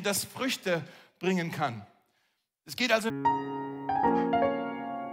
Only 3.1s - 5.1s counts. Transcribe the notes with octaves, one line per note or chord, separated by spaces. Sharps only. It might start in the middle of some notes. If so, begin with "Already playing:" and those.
Already playing: C#3
A#5
G5
G#5
F3 A#3 C#4 A#5
G#5
F5
C#5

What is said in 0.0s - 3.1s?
das Früchte bringen kann? Es geht also